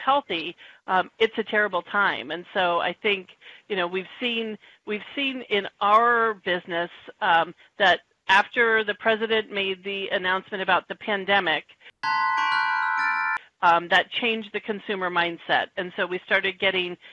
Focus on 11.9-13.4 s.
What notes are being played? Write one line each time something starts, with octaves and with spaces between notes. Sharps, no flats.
A5 A#5 C6 F#6 G#6 B6
A5 B5 C#6 G6 D7
B5 F6 F#6 G#6
E6
F6 A6 D7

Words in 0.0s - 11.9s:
healthy, um, it's a terrible time. And so I think you know we've seen we've seen in our business um, that after the president made the announcement about the pandemic.